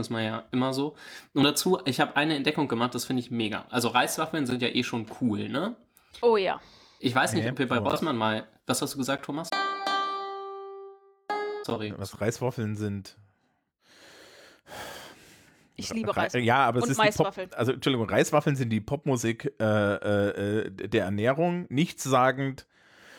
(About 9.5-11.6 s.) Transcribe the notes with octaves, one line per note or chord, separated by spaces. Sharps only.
G4
G4
G#4